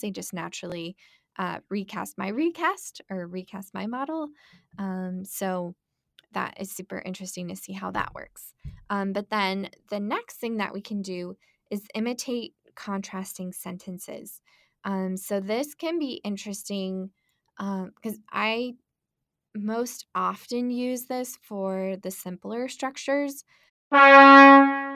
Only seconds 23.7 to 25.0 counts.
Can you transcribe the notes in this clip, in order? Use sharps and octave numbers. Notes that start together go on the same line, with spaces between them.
C#4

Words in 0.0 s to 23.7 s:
They just naturally uh, recast my recast or recast my model. Um, so that is super interesting to see how that works. Um, but then the next thing that we can do is imitate contrasting sentences. Um, so this can be interesting because um, I most often use this for the simpler structures,